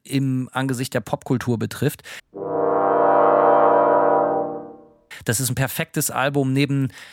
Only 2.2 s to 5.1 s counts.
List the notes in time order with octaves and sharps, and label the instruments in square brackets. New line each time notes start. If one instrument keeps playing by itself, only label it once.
[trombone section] C2 G2 A#2 D#3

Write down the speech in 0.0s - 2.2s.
im Angesicht der Popkultur betrifft.